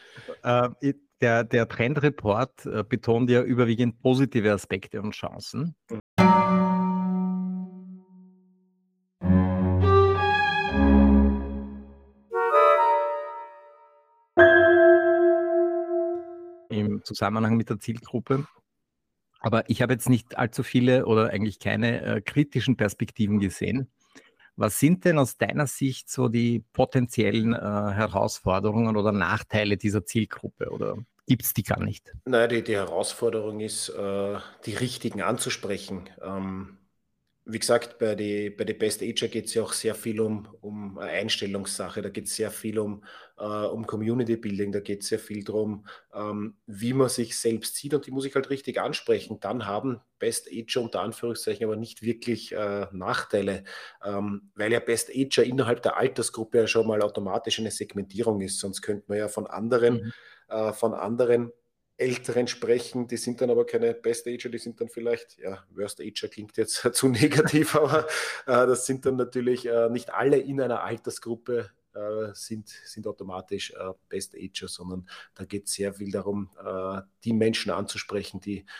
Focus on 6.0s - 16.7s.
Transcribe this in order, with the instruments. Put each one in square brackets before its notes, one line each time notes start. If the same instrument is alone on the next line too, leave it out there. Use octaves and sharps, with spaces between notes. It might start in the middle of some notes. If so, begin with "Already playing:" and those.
[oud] F#3 D5
[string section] F#2
G4
G#5
C#2
[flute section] F#4 A#4
E4 A4 D5 D#6
A#5
[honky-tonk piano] F4 E5 G6 G#6